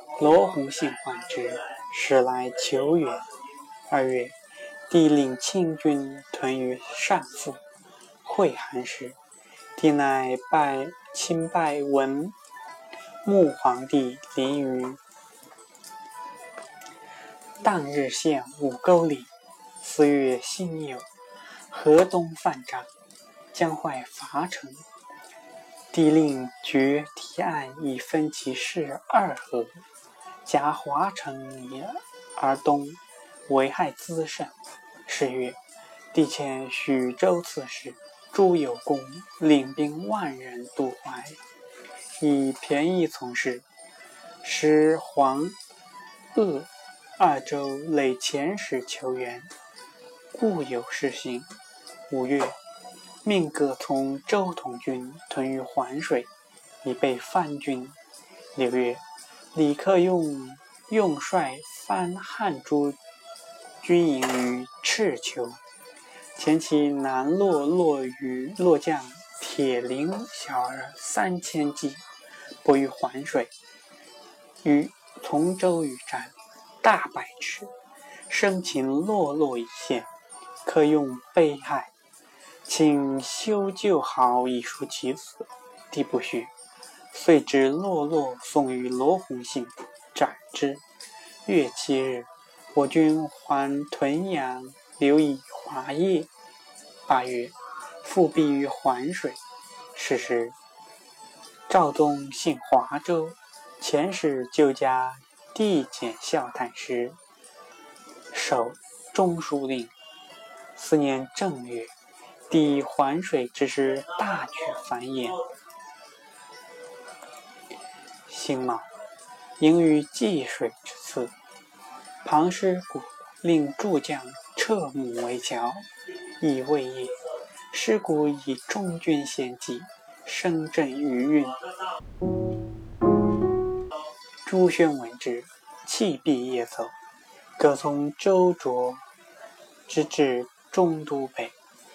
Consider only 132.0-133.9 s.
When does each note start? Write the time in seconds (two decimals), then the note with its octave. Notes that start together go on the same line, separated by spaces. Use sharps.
132.21 A2 F#3
133.01 A2 F3 G#3 F4
133.41 F#4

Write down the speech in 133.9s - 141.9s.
朱宣闻之，弃璧夜走。各从周卓之至中都北，